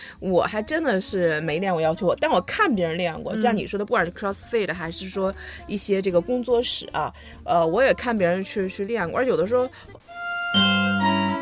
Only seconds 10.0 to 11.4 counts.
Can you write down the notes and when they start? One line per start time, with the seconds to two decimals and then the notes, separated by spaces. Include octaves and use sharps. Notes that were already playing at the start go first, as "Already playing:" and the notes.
10.11 F5
10.54 G2 C5 G7
11.00 C#4 E4 A#5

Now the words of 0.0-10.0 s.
我还真的是没练过要求，我但我看别人练过，像你说的，不管是 CrossFit 还是说 一些这个工作室啊，呃，我也看别人去去练过，而有的时候